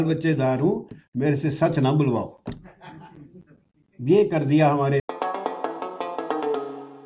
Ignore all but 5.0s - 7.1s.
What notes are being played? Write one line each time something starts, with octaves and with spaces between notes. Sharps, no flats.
F3
F#3
G3
F3
E3
F#3
F3
E3
D#3
D3
C#3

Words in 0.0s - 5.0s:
बच्चेदार हूँ, मेरे से सच ना बुलवाओ। ये कर दिया हमारे